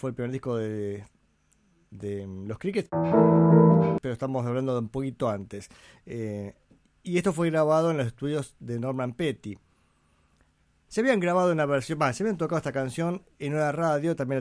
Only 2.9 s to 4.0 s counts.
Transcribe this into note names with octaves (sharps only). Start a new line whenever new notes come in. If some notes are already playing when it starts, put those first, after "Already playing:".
E2
E3 A3 E4 A#4
E2
E3 A3 E4 A#4
G2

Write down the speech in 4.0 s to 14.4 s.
pero estamos hablando de un poquito antes. Eh, y esto fue grabado en los estudios de Norman Petty. Se habían grabado una versión, más, se habían tocado esta canción en una radio, también